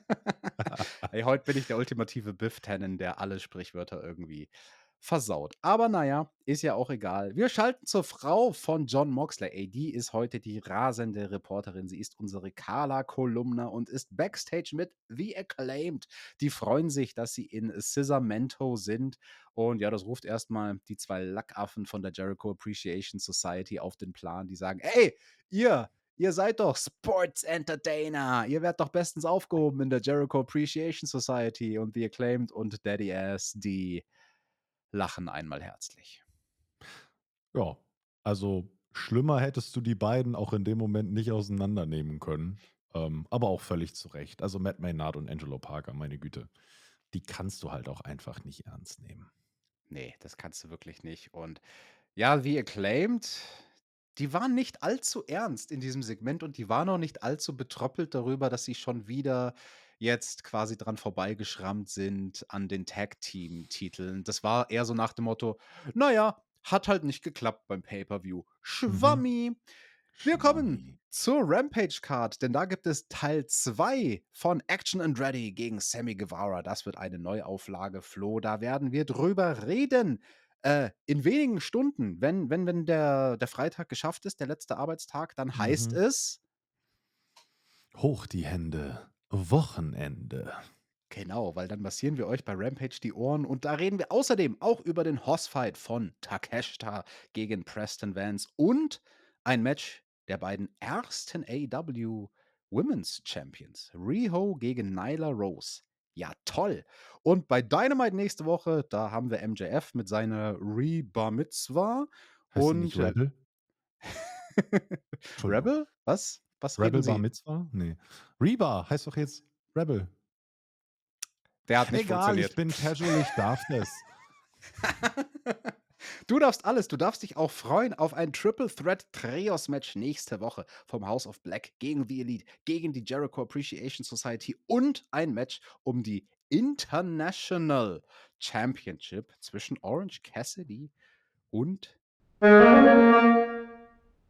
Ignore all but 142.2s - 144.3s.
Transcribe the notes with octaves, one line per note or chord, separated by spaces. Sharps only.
G#3
A#3
C#4
A#3
A#3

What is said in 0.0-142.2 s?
Ey, heute bin ich der ultimative Biff-Tannen, der alle Sprichwörter irgendwie versaut. Aber naja, ist ja auch egal. Wir schalten zur Frau von John Moxley. Ey, die ist heute die rasende Reporterin. Sie ist unsere Carla-Kolumna und ist backstage mit The Acclaimed. Die freuen sich, dass sie in Scissormento sind. Und ja, das ruft erstmal die zwei Lackaffen von der Jericho Appreciation Society auf den Plan. Die sagen: Ey, ihr, ihr seid doch Sports Entertainer. Ihr werdet doch bestens aufgehoben in der Jericho Appreciation Society. Und The Acclaimed und Daddy Ass, die lachen einmal herzlich. Ja, also schlimmer hättest du die beiden auch in dem Moment nicht auseinandernehmen können. Ähm, aber auch völlig zu Recht. Also Matt Maynard und Angelo Parker, meine Güte, die kannst du halt auch einfach nicht ernst nehmen. Nee, das kannst du wirklich nicht. Und ja, The Acclaimed, die waren nicht allzu ernst in diesem Segment und die waren auch nicht allzu betröppelt darüber, dass sie schon wieder jetzt quasi dran vorbeigeschrammt sind an den Tag-Team-Titeln. Das war eher so nach dem Motto, naja, hat halt nicht geklappt beim Pay-Per-View. Schwammi. Wir kommen zur Rampage-Card, denn da gibt es Teil 2 von Action and Ready gegen Sammy Guevara. Das wird eine Neuauflage, Flo. Da werden wir drüber reden. Äh, in wenigen Stunden, wenn, wenn, wenn der, der Freitag geschafft ist, der letzte Arbeitstag, dann heißt Mhm. es, Hoch die Hände. Wochenende. Genau, weil dann massieren wir euch bei Rampage die Ohren und da reden wir außerdem auch über den Hossfight von Takeshita gegen Preston Vance und ein Match der beiden ersten AEW Women's Champions, Riho gegen Nyla Rose. Ja, toll. Und bei Dynamite nächste Woche, da haben wir MJF mit seiner Re-Bar Mitzvah Heißt und nicht äh, Rebel? Rebel? Was? Was Rebel Bar Sie? Mitzvah? Nee. Reba heißt doch jetzt Rebel. Der hat nicht Egal, funktioniert. ich bin casual, ich darf das. Du darfst alles. Du darfst dich auch freuen auf ein Triple Threat Trios Match nächste Woche vom House of Black gegen The Elite, gegen die Jericho Appreciation Society und ein Match um die International Championship zwischen Orange Cassidy und